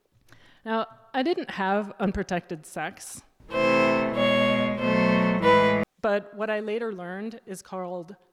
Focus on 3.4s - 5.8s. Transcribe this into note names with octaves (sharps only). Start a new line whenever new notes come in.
C3 E3 A3 C5
B2 G#3 C#5
B2 F#3 A3 C5
A2 E3 G#3 B4